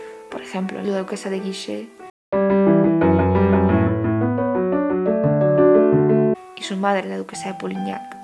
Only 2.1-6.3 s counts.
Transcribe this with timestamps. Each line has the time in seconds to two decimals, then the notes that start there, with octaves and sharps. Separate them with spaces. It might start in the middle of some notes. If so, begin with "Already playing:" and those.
2.33 G3 D5
2.50 G3
2.67 E3
2.84 E3
3.01 F#2 B4
3.19 F#2
3.35 G3
3.53 F#2
3.69 A2
3.87 A2
4.04 A2
4.21 B3
4.38 B3 C#5
4.55 F#3
4.72 D4
4.90 F#3
5.06 A3 D5
5.24 D3 D5
5.41 F#3 D5
5.58 D4 F#4
5.75 A3
5.92 D3
6.09 A3